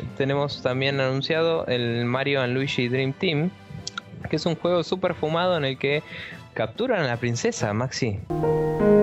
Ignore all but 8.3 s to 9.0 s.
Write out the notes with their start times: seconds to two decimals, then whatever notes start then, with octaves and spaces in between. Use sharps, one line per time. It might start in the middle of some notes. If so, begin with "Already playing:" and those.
Already playing: D#3 F4
8.43 A#4
8.80 G#3